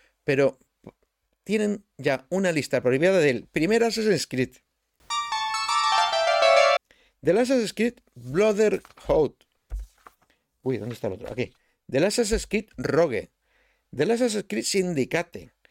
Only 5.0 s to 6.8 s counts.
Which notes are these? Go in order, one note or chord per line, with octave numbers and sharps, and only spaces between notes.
A#5 D6
A5 C#6
C#6 E6
A#5 D6
A5 C#6
G5
F5 A5
E5 G5
D5 F5
C#5 E5
D5 F5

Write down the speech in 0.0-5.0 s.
pero tienen ya una lista prohibida del primer Assassin's Creed,